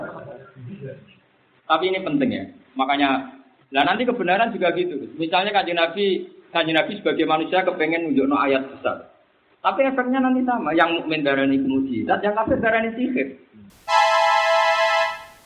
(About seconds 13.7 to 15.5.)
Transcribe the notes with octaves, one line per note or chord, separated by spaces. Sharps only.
E5 G#5 A5 B5 C6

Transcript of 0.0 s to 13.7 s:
Tapi ini penting ya. Makanya lah nanti kebenaran juga gitu. Misalnya kanjeng Nabi, kanjeng Nabi sebagai manusia kepengen nunjukno ayat besar. Tapi efeknya nanti sama. Yang mukmin darani mujizat, yang kafir darani sihir.